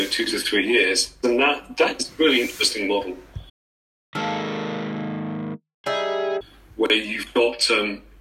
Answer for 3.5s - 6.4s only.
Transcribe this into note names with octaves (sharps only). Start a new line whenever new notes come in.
D#3 G#3 A#3 A4 F5
G3 D#4 E4 G#4